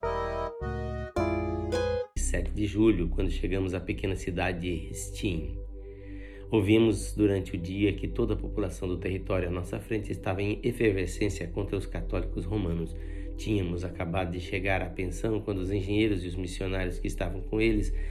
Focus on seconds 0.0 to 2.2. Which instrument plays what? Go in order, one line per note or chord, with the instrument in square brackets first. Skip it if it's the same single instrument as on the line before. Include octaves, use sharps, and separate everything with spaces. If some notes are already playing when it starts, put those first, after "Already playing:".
[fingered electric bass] E1 [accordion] G3 E4 D#5 [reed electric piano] A#4
[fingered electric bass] C#2 A2 [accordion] F#4 D#5
[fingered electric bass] A1 F2 G#3 [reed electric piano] E4 F4 [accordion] G#4 [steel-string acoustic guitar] D5
[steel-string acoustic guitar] B4 C5 G#5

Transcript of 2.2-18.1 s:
7 de julho, quando chegamos à pequena cidade de Steen. Ouvimos durante o dia que toda a população do território à nossa frente estava em efervescência contra os católicos romanos. Tínhamos acabado de chegar à pensão quando os engenheiros e os missionários que estavam com eles,